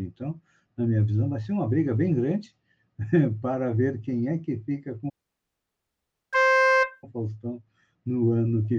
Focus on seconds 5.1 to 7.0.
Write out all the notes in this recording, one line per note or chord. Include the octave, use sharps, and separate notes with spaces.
C5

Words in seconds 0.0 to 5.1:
Então, na minha visão, vai ser uma briga bem grande para ver quem é que fica com